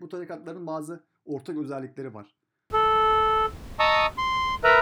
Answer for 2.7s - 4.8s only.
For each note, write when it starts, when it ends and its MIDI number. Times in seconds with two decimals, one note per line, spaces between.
2.73 3.46 69
3.80 4.06 75
3.80 4.06 81
3.80 4.06 82
3.80 4.06 85
3.80 4.06 87
3.80 4.06 88
4.18 4.55 84
4.64 4.79 70
4.64 4.79 71
4.64 4.79 76
4.64 4.79 82
4.64 4.79 83